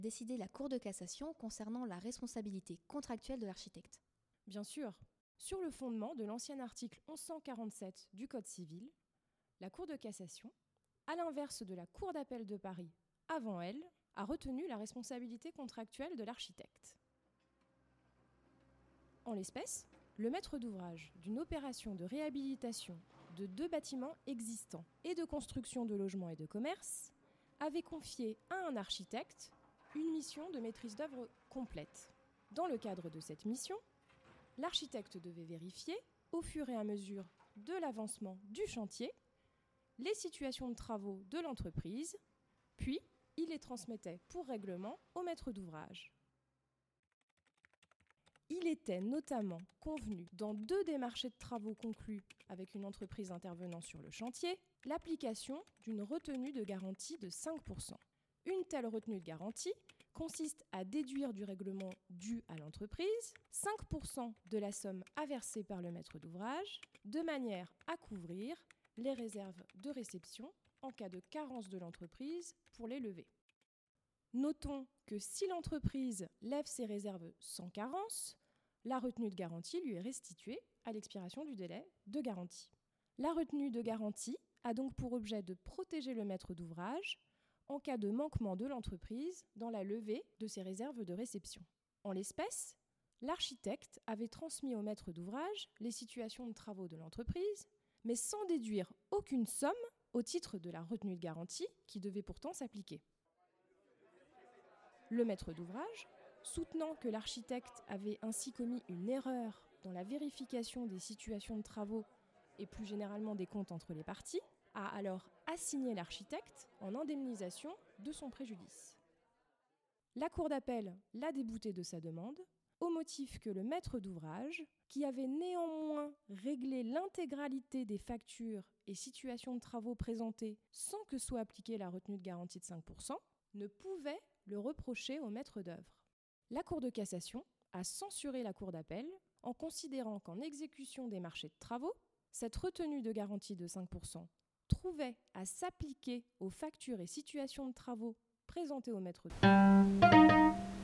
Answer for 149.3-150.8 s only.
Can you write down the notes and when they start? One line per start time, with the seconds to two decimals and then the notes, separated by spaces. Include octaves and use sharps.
149.43 G3
150.02 F4
150.12 D#4
150.29 D#4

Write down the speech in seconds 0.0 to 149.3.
décidé la Cour de cassation concernant la responsabilité contractuelle de l'architecte? Bien sûr, sur le fondement de l'ancien article 1147 du Code civil, la Cour de cassation, à l'inverse de la Cour d'appel de Paris avant elle, a retenu la responsabilité contractuelle de l'architecte. En l'espèce, le maître d'ouvrage d'une opération de réhabilitation de deux bâtiments existants et de construction de logements et de commerces avait confié à un architecte une mission de maîtrise d'œuvre complète. Dans le cadre de cette mission, l'architecte devait vérifier, au fur et à mesure de l'avancement du chantier, les situations de travaux de l'entreprise, puis il les transmettait pour règlement au maître d'ouvrage. Il était notamment convenu dans deux des marchés de travaux conclus avec une entreprise intervenant sur le chantier l'application d'une retenue de garantie de 5%. Une telle retenue de garantie consiste à déduire du règlement dû à l'entreprise 5% de la somme versée par le maître d'ouvrage, de manière à couvrir les réserves de réception en cas de carence de l'entreprise pour les lever. Notons que si l'entreprise lève ses réserves sans carence, la retenue de garantie lui est restituée à l'expiration du délai de garantie. La retenue de garantie a donc pour objet de protéger le maître d'ouvrage en cas de manquement de l'entreprise dans la levée de ses réserves de réception. En l'espèce, l'architecte avait transmis au maître d'ouvrage les situations de travaux de l'entreprise, mais sans déduire aucune somme au titre de la retenue de garantie qui devait pourtant s'appliquer. Le maître d'ouvrage, soutenant que l'architecte avait ainsi commis une erreur dans la vérification des situations de travaux et plus généralement des comptes entre les parties, a alors assigné l'architecte en indemnisation de son préjudice. La Cour d'appel l'a débouté de sa demande au motif que le maître d'ouvrage, qui avait néanmoins réglé l'intégralité des factures et situations de travaux présentées sans que soit appliquée la retenue de garantie de 5%, ne pouvait le reprocher au maître d'œuvre. La Cour de cassation a censuré la Cour d'appel en considérant qu'en exécution des marchés de travaux, cette retenue de garantie de 5% trouvait à s'appliquer aux factures et situations de travaux présentées au maître